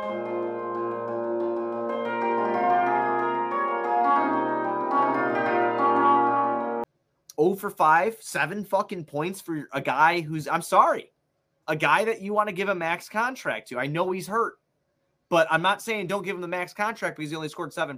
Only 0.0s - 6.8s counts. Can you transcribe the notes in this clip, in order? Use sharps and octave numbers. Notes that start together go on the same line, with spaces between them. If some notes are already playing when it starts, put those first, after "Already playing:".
Already playing: G#3 C5
A#2
F3
F3
A#2
A#2
A#2
A#2
F3
F3
A#2
A#2
F3 C5
A#2 A#4
A#2 G4
G#3 F4
G4
C3 F4
A#3 G4
C3 G#4
A#3
A#3 A#4
A#3
G3 C#5
A#3
A#3 G#4
A#3 C#4
C3 D#4
C3
G3
G3
C3
C#4
C3 D#4
A#2 F4
A#2
G4
A#2 F4
G3
A#3 C#4
A#2 C#4
A#3
A#2
A#2
A#3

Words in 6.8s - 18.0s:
oh for five, seven fucking points for a guy who's, I'm sorry, a guy that you want to give a max contract to. I know he's hurt, but I'm not saying don't give him the max contract because he only scored seven